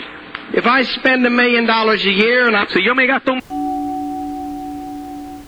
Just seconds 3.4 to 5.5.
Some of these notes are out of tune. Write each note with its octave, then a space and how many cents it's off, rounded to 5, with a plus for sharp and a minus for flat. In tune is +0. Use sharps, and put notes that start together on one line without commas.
D4 -25 F4 +0 F#5 +25